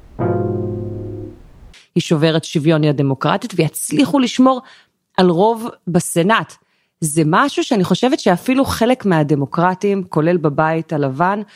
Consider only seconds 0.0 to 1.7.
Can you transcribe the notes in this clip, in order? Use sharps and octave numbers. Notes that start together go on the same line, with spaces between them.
G#2 B2 F3